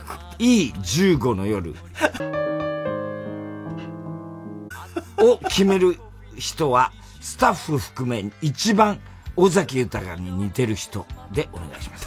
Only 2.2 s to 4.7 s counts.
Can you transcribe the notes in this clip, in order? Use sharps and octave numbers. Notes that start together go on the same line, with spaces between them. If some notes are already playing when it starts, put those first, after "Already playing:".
Already playing: D#3 C#5
D5
D#3
D5
G#2 C5
G#2
E3
E3
G#2